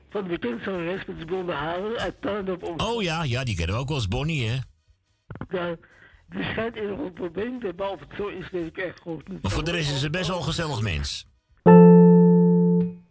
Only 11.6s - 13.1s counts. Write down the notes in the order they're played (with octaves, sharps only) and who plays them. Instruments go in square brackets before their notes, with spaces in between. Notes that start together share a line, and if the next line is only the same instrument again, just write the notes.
[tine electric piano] F3 A4 A5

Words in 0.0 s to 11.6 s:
Van de zangeres met de blonde haren uit op Om. Oh ja, ja, die kennen we ook wel als Bonnie, hè? Ja, die schijnt in een probleem te hebben. Of het zo is, weet ik echt goed niet. Maar voor de rest is ze best wel een gezellig mens.